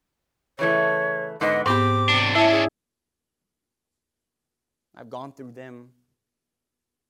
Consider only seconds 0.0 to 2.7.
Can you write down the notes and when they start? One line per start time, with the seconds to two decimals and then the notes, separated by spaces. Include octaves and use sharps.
0.59 C#3 E3 A3 C#5
1.41 G#2 D3 B3 D#5
1.66 G#2 B3 C4 G4 B5 D6
2.09 C3 D4
2.35 C#4 D4 E4 E5 A5
2.51 G#4